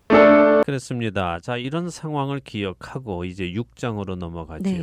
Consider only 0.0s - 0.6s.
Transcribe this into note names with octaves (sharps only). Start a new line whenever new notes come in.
A3 D4 A4